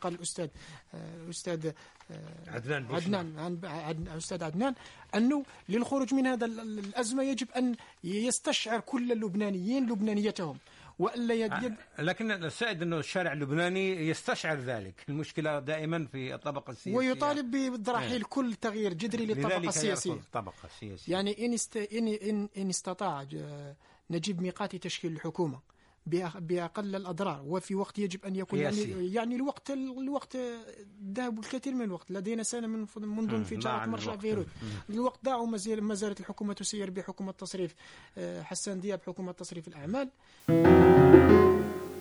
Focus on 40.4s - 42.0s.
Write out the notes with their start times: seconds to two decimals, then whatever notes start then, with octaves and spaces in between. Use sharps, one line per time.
40.48 E3
40.64 F2 F#3
40.81 F2
40.96 C#3
41.13 F2 F3
41.29 F#3 G#3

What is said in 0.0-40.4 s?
قال الأستاذ الأستاذ آه، عدنان عدنان الأستاذ عدنان أنه للخروج من هذا الأزمة يجب أن يستشعر كل اللبنانيين لبنانيتهم. وإلا يد يد آه، لكن السائد إنه الشارع اللبناني يستشعر ذلك المشكلة دائما في الطبقة السياسية. ويطالب برحيل إيه. كل تغيير جذري للطبقة السياسية. الطبقة السياسية. يعني إن است... ان ان, إن استطاع نجيب ميقات تشكيل الحكومة بأقل الأضرار وفي وقت يجب أن يكون يعني يعني الوقت الوقت ذهب الكثير من الوقت لدينا سنة من منذ انفجارات مرشا فيروت الوقت. ضاع وما زالت الحكومة تسير بحكومة تصريف آه، حسان دياب حكومة تصريف الأعمال.